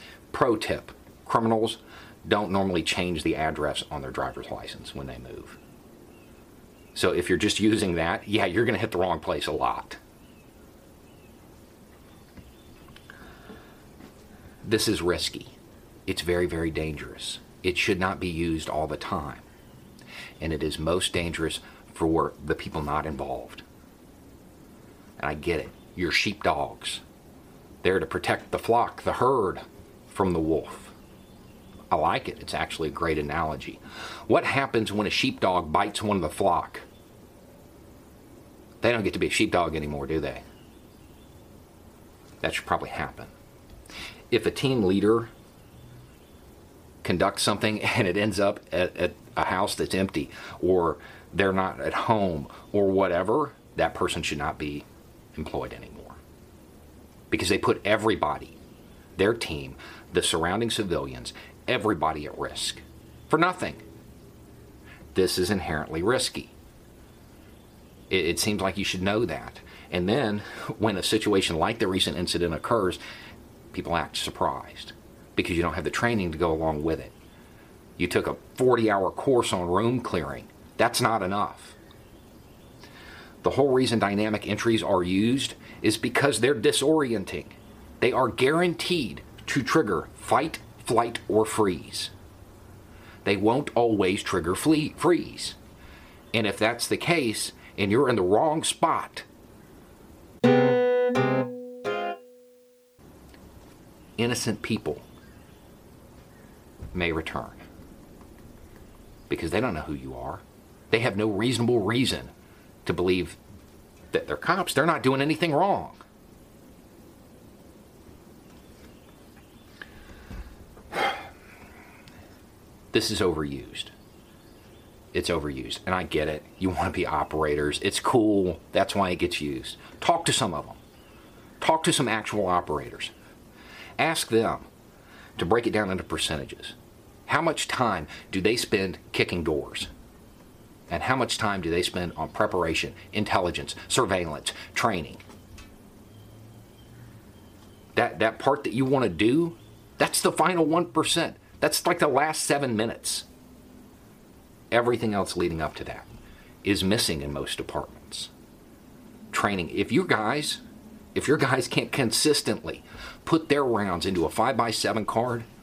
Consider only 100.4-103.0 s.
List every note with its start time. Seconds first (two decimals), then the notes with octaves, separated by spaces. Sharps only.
100.44 C3 G#3 B3 C4
101.15 C3 G#3 C4
101.85 G#3 C4 F4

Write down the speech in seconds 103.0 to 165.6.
innocent people may return because they don't know who you are. They have no reasonable reason to believe that they're cops. They're not doing anything wrong. This is overused. It's overused. And I get it. You want to be operators. It's cool. That's why it gets used. Talk to some of them. Talk to some actual operators. Ask them to break it down into percentages. How much time do they spend kicking doors? And how much time do they spend on preparation, intelligence, surveillance, training? That, that part that you want to do, that's the final 1%. That's like the last seven minutes. Everything else leading up to that is missing in most departments. Training. If you guys, if your guys can't consistently put their rounds into a 5x7 card